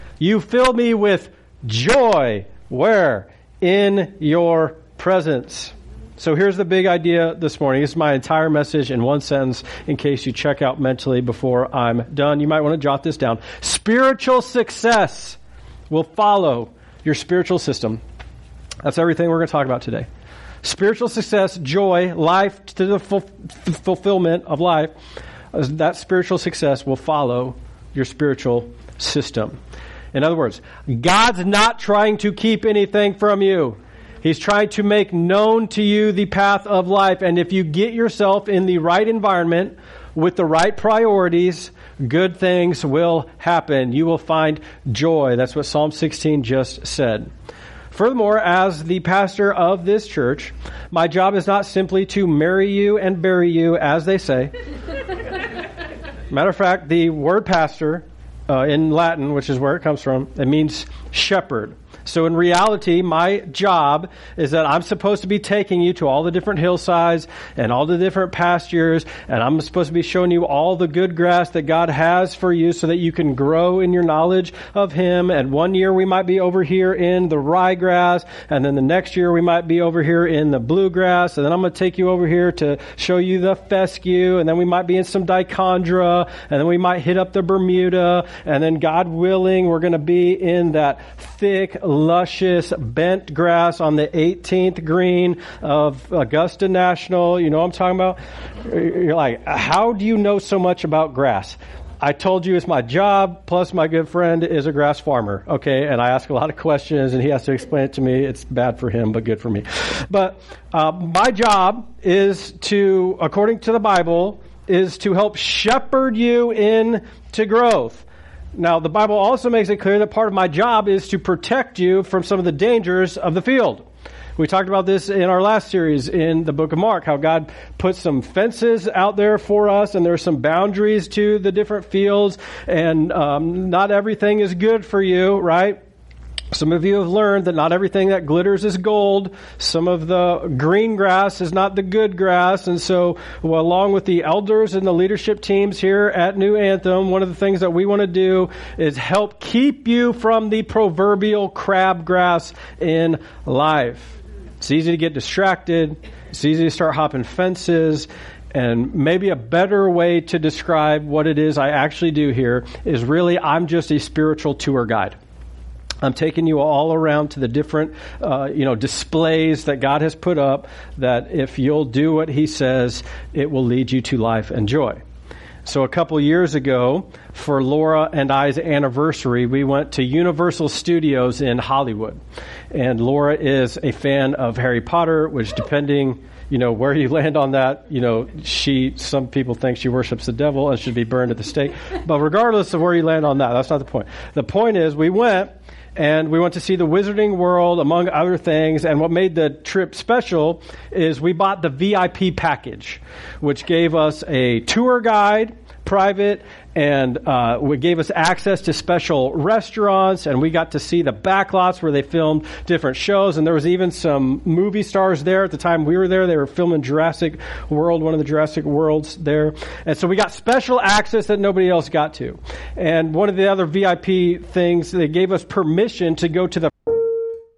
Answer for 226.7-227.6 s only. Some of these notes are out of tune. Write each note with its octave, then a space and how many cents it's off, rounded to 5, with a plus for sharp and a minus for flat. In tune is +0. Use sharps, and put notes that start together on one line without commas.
A#4 -40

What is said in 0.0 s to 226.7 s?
You fill me with joy. Where? In your presence. So here's the big idea this morning. This is my entire message in one sentence in case you check out mentally before I'm done. You might want to jot this down. Spiritual success will follow your spiritual system. That's everything we're going to talk about today. Spiritual success, joy, life to the fulfillment of life, uh, that spiritual success will follow your spiritual system. In other words, God's not trying to keep anything from you. He's trying to make known to you the path of life. And if you get yourself in the right environment with the right priorities, good things will happen. You will find joy. That's what Psalm 16 just said. Furthermore, as the pastor of this church, my job is not simply to marry you and bury you, as they say. Matter of fact, the word pastor uh, in Latin, which is where it comes from, it means shepherd. So in reality, my job is that I'm supposed to be taking you to all the different hillsides and all the different pastures, and I'm supposed to be showing you all the good grass that God has for you so that you can grow in your knowledge of Him. And one year we might be over here in the ryegrass, and then the next year we might be over here in the bluegrass, and then I'm going to take you over here to show you the fescue, and then we might be in some dichondra, and then we might hit up the Bermuda, and then God willing, we're going to be in that thick, luscious bent grass on the 18th green of Augusta National. You know what I'm talking about? You're like, how do you know so much about grass? I told you it's my job, plus my good friend is a grass farmer, okay? And I ask a lot of questions and he has to explain it to me. It's bad for him, but good for me. But uh, my job is to, according to the Bible, is to help shepherd you into growth. Now, the Bible also makes it clear that part of my job is to protect you from some of the dangers of the field. We talked about this in our last series in the book of Mark, how God put some fences out there for us, and there's some boundaries to the different fields, and um, not everything is good for you, right? Some of you have learned that not everything that glitters is gold. Some of the green grass is not the good grass. And so, well, along with the elders and the leadership teams here at New Anthem, one of the things that we want to do is help keep you from the proverbial crabgrass in life. It's easy to get distracted. It's easy to start hopping fences. And maybe a better way to describe what it is I actually do here is really I'm just a spiritual tour guide. I'm taking you all around to the different, uh, you know, displays that God has put up. That if you'll do what He says, it will lead you to life and joy. So a couple years ago, for Laura and I's anniversary, we went to Universal Studios in Hollywood, and Laura is a fan of Harry Potter, which, depending you know, where you land on that, you know, she, some people think she worships the devil and should be burned at the stake. But regardless of where you land on that, that's not the point. The point is, we went and we went to see the Wizarding World, among other things. And what made the trip special is we bought the VIP package, which gave us a tour guide, private, and uh, it gave us access to special restaurants, and we got to see the backlots where they filmed different shows. And there was even some movie stars there at the time we were there. They were filming Jurassic World, one of the Jurassic Worlds there, and so we got special access that nobody else got to. And one of the other VIP things, they gave us permission to go to the